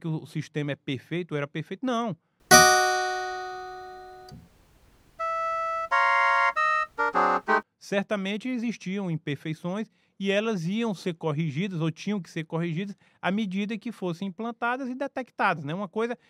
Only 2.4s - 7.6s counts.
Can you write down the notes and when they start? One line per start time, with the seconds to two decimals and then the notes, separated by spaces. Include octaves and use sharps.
2.51 F#4 D#5 D6
5.20 E5
5.92 C#5 F5 A#5 C6
6.56 D#5 E6
6.98 D4 A#4
7.14 F#3 C4 D4 G#4
7.48 G#3 A3 D#4 G4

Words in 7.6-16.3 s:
Certamente existiam imperfeições e elas iam ser corrigidas ou tinham que ser corrigidas à medida que fossem implantadas e detectadas. Né? Uma coisa